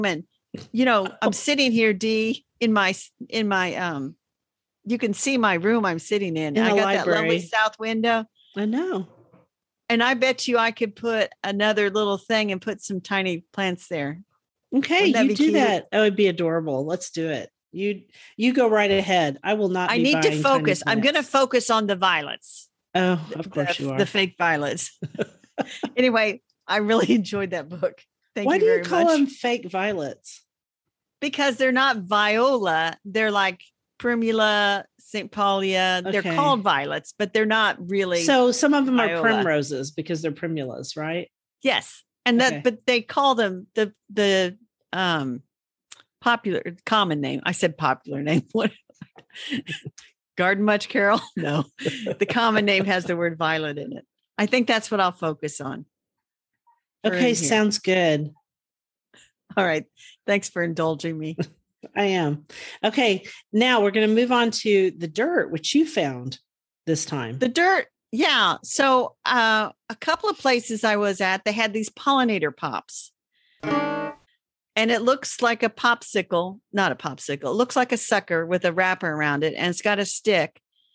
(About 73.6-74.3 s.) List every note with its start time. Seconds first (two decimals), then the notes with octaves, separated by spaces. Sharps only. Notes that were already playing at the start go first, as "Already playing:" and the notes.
73.63 D#3
73.67 G#3
73.71 D4
73.74 C#4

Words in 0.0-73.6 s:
And, you know, I'm sitting here, Dee, in my, in my, um, you can see my room I'm sitting in. In I got that lovely south window. I know. And I bet you I could put another little thing and put some tiny plants there. Okay, you do cute? that. That would be adorable. Let's do it. You you go right ahead. I will not. I need to focus. I'm going to focus on the violets. Oh, of course the, you are. The fake violets. anyway, I really enjoyed that book. Thank you. Why you do you call much. them fake violets? because they're not viola. They're like primula, Saintpaulia. They're called violets, but they're not really. So some of them are primroses because they're primulas, right? yes, and that, Okay. but they call them the the um popular common name. I said popular name. What? Garden much, Carol? No, the common name has the word violet in it. I think that's what I'll focus on. Okay, sounds good. All right. Thanks for indulging me. I am. Okay, now we're going to move on to the dirt, which you found this time. The dirt, yeah. So uh, a couple of places I was at, they had these pollinator pops.